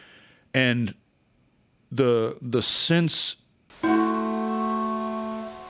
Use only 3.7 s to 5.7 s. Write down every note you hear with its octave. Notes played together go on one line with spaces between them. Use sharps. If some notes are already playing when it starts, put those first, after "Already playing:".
A3 E4 F#4 C5